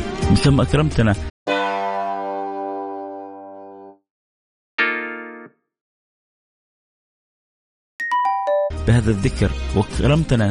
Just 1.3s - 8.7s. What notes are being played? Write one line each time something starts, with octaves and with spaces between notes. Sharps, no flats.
G2 G3 B4
A#3 D#4 F4 A4 A#4
A#6
B5
G5
D5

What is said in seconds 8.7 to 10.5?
بهذا الذكر وأكرمتنا